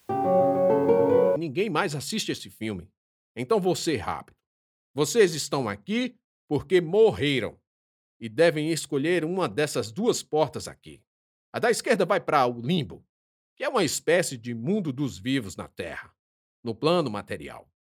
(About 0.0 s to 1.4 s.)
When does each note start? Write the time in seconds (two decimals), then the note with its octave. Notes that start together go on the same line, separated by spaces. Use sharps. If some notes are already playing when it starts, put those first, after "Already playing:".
0.09 C#3 G4
0.24 F#3
0.39 C#3
0.55 F#3
0.69 C#3 A4
0.83 F#3 A#4
0.99 C#3
1.09 F#3 B4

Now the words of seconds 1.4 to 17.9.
ninguém mais assiste esse filme. Então vou ser rápido. Vocês estão aqui porque morreram e devem escolher uma dessas duas portas aqui. A da esquerda vai para o limbo, que é uma espécie de mundo dos vivos na Terra no plano material.